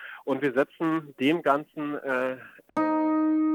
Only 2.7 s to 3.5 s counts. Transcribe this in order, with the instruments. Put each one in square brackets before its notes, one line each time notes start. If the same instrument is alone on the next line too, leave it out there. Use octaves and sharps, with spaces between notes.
[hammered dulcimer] D#4